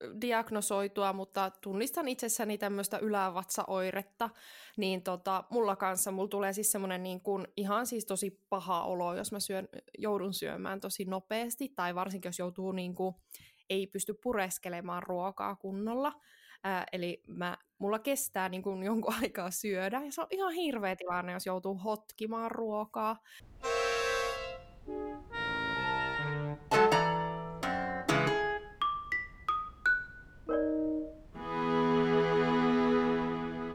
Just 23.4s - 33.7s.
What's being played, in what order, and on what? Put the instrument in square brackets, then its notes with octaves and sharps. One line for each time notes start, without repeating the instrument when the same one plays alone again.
[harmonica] C4 C#5 G5 [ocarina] A#4 [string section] C5 E5 F5
[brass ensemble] D4 F#4 G#4
[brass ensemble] A1 D#2 [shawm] A#4
[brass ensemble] C2 A5
D3
[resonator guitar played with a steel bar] F#3 G#3 A4 B4 D#5 A5
E3 D5 A#5
F#2 C4
C#3 E3 G#3 E4
G#4
[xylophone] D6
B6
D#6
F#6
[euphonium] D#4 [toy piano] A#4 C#5 D5
[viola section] E3 B3 G#4